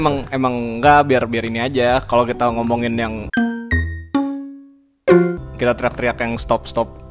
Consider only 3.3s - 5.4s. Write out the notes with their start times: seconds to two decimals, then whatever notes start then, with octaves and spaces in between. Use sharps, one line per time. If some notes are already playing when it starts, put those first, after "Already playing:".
3.34 A#3 G6
3.71 E2 A#6
4.15 C#4
5.08 F3 F4 F#4 C5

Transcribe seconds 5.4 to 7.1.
kita teriak-teriak yang stop stop